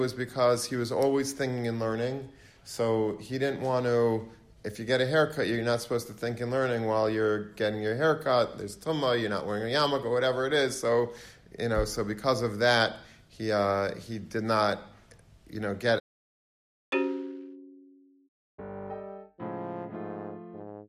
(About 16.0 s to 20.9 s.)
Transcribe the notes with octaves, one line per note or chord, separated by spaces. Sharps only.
C#4 F#4 G4 C5
G1 G3
A4 D#5 G5
A2 C#3 F3 G#3
G#2 F3 A3 F4
G#2